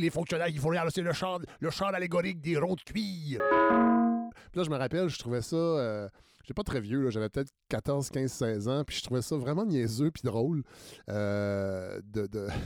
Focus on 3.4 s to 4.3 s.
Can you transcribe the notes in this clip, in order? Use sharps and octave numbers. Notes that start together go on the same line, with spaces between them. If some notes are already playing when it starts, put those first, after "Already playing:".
Already playing: G#4 C#5
E4
A#3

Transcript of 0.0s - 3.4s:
les fonctionnaires, il faut regarder, c'est le char, le char allégorique des ronds de cuir.